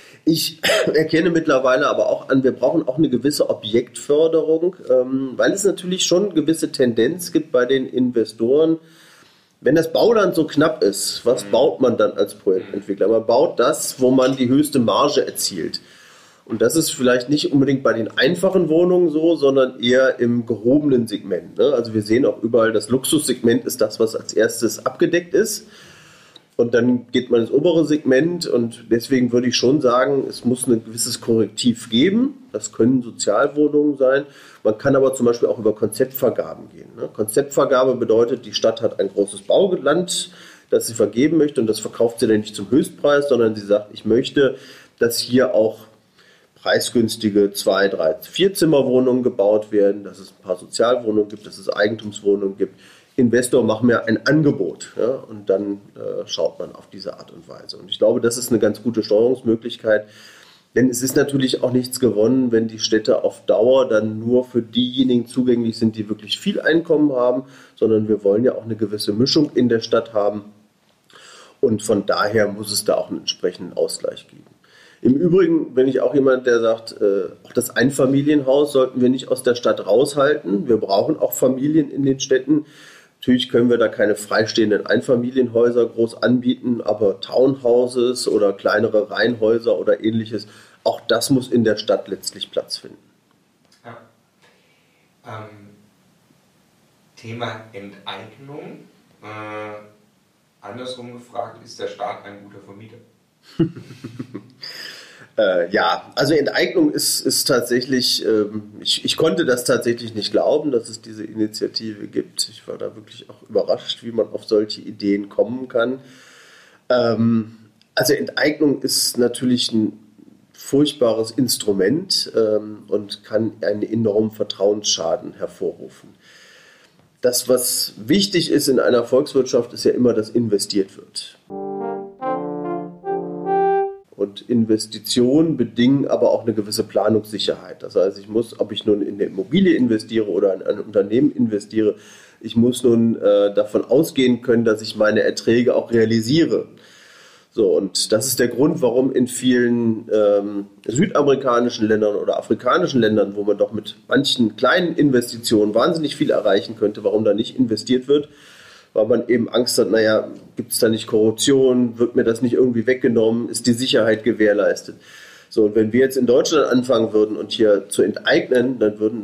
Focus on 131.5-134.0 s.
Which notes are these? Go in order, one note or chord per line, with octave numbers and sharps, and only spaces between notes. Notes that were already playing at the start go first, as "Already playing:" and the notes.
Already playing: D3 G3
A#3
D3 F3 C4
F4
D3 F3 G4
G4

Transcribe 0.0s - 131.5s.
Ich erkenne mittlerweile aber auch an, wir brauchen auch eine gewisse Objektförderung, ähm, weil es natürlich schon eine gewisse Tendenz gibt bei den Investoren. Wenn das Bauland so knapp ist, was mhm. baut man dann als Projektentwickler? Man baut das, wo man die höchste Marge erzielt. Und das ist vielleicht nicht unbedingt bei den einfachen Wohnungen so, sondern eher im gehobenen Segment. Ne? Also wir sehen auch überall, das Luxussegment ist das, was als erstes abgedeckt ist. Und dann geht man ins obere Segment und deswegen würde ich schon sagen, es muss ein gewisses Korrektiv geben. Das können Sozialwohnungen sein. Man kann aber zum Beispiel auch über Konzeptvergaben gehen. Ne? Konzeptvergabe bedeutet, die Stadt hat ein großes Bauland, das sie vergeben möchte und das verkauft sie dann nicht zum Höchstpreis, sondern sie sagt, ich möchte, dass hier auch preisgünstige zwei, drei, vier Zimmerwohnungen gebaut werden, dass es ein paar Sozialwohnungen gibt, dass es Eigentumswohnungen gibt. Investor macht mir ein Angebot ja, und dann äh, schaut man auf diese Art und Weise. Und ich glaube, das ist eine ganz gute Steuerungsmöglichkeit, denn es ist natürlich auch nichts gewonnen, wenn die Städte auf Dauer dann nur für diejenigen zugänglich sind, die wirklich viel Einkommen haben, sondern wir wollen ja auch eine gewisse Mischung in der Stadt haben. Und von daher muss es da auch einen entsprechenden Ausgleich geben. Im Übrigen bin ich auch jemand, der sagt, äh, auch das Einfamilienhaus sollten wir nicht aus der Stadt raushalten. Wir brauchen auch Familien in den Städten. Natürlich können wir da keine freistehenden Einfamilienhäuser groß anbieten, aber Townhouses oder kleinere Reihenhäuser oder ähnliches, auch das muss in der Stadt letztlich Platz finden. Ja. Ähm, Thema Enteignung. Äh, andersrum gefragt, ist der Staat ein guter Vermieter? Äh, ja, also Enteignung ist, ist tatsächlich, ähm, ich, ich konnte das tatsächlich nicht glauben, dass es diese Initiative gibt. Ich war da wirklich auch überrascht, wie man auf solche Ideen kommen kann. Ähm, also Enteignung ist natürlich ein furchtbares Instrument ähm, und kann einen enormen Vertrauensschaden hervorrufen. Das, was wichtig ist in einer Volkswirtschaft, ist ja immer, dass investiert wird.